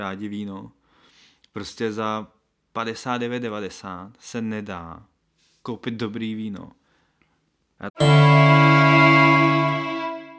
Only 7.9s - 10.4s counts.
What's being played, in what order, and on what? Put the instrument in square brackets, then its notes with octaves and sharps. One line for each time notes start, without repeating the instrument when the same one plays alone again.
[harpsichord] D3 [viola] C#4 F5 [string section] E4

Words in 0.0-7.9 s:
rádi víno. Prostě za 59,90 se nedá koupit dobrý víno. Já